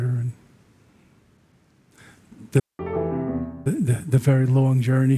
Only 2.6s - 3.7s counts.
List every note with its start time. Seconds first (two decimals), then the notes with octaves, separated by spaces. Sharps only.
2.79 F1 G4
2.86 A4
2.93 E3 G4
3.11 C3
3.27 E2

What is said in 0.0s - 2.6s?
And the,